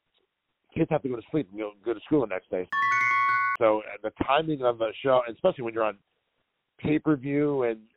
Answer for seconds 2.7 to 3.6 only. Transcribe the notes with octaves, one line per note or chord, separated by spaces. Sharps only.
C#6 A6
B6
F#6 C#7
C7
C#6
F#6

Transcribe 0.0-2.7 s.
kids have to go to sleep and go, go to school the next day.